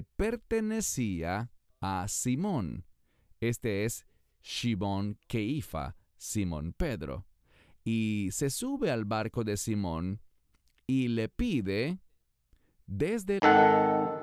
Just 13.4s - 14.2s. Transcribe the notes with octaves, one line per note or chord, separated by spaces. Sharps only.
G#1 D#3 A4 F#5